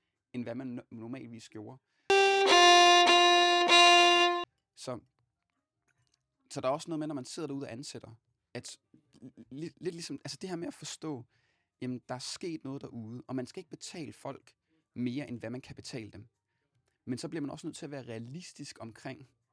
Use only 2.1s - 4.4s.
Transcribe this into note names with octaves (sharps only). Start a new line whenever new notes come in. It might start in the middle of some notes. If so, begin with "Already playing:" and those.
Already playing: G4
F4
F4
F4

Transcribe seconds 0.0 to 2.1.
end hvad man normalvis gjorde.